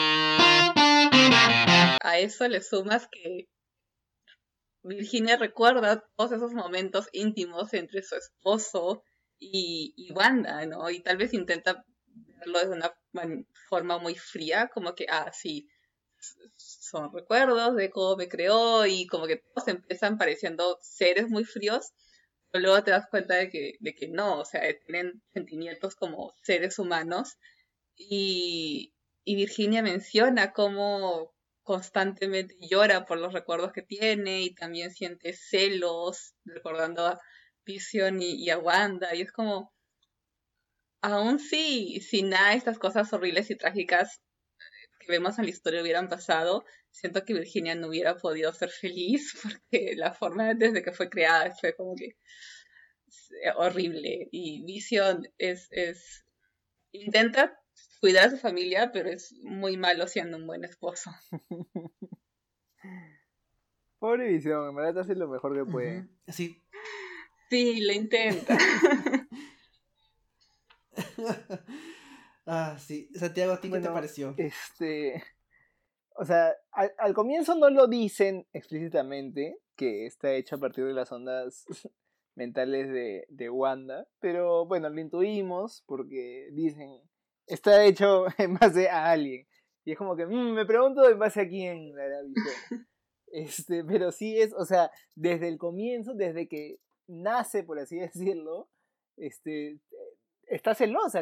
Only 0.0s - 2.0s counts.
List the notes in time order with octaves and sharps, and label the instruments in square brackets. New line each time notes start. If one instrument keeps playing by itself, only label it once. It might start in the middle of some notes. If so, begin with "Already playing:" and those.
Already playing: [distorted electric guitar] D#3
[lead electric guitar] F4
D4
[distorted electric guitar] D3 [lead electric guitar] C4
[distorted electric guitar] C3 [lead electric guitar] A#3
[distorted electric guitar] A#2
[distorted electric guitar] C3 [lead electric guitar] F3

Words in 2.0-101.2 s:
a eso le sumas que Virginia recuerda todos esos momentos íntimos entre su esposo y, y Wanda, ¿no? Y tal vez intenta verlo de una forma muy fría, como que, ah, sí, son recuerdos de cómo me creó y como que todos empiezan pareciendo seres muy fríos, pero luego te das cuenta de que, de que no, o sea, tienen sentimientos como seres humanos y, y Virginia menciona cómo constantemente llora por los recuerdos que tiene y también siente celos recordando a Vision y, a Wanda. Y es como aún si, si nada de estas cosas horribles y trágicas que vemos en la historia hubieran pasado, siento que Virginia no hubiera podido ser feliz porque la forma desde que fue creada fue como que horrible. Y Vision es, es intenta cuidar a su familia, pero es muy malo siendo un buen esposo. Pobre Visión, en verdad hace lo mejor que puede. Sí. Sí, lo intenta. ah, sí. Santiago, ¿a ti qué te pareció? Este. O sea, al, comienzo no lo dicen explícitamente que está hecho a partir de las ondas mentales de, de Wanda, pero bueno, lo intuimos porque dicen está hecho en base a alguien. Y es como que, mm, me pregunto en base a quién la Este, pero sí es, o sea, desde el comienzo, desde que nace, por así decirlo, este, está celosa